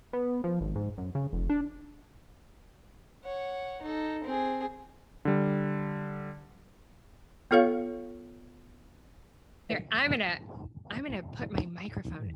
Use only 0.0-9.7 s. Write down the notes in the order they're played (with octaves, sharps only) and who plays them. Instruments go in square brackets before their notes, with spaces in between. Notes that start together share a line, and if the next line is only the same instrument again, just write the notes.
[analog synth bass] B3
F3
G#1
G#2
F#2
C#3
F1
D4
[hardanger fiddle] C#5 F#5
D#4 A4
C4 G#4
[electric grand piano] D3 G3
[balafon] B3 F4 A4 C#5 F5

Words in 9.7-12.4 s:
Here, I'm gonna I'm gonna put my microphone.